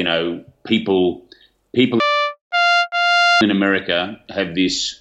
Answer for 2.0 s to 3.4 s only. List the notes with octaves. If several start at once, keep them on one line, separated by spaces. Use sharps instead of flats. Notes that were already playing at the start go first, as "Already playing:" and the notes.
Already playing: D5
F5
F5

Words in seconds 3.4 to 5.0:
in America have this